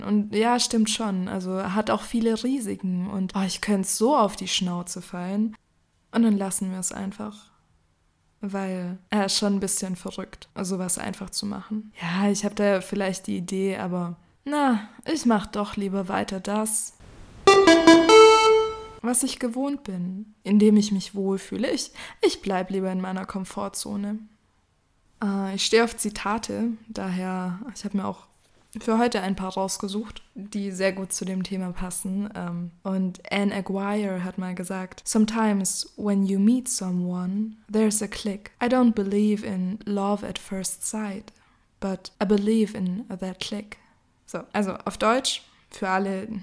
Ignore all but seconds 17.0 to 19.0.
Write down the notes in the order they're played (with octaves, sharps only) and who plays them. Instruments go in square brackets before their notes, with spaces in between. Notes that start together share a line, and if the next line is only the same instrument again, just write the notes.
[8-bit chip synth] G4
E4
E4
A4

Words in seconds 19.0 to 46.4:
was ich gewohnt bin, indem ich mich wohlfühle. Ich, ich bleib lieber in meiner Komfortzone. Äh, ich stehe auf Zitate, daher, ich habe mir auch für heute ein paar rausgesucht, die sehr gut zu dem Thema passen. Ähm, und Anne Aguirre hat mal gesagt, Sometimes when you meet someone, there's a click. I don't believe in love at first sight, but I believe in that click. So, also auf Deutsch, für alle,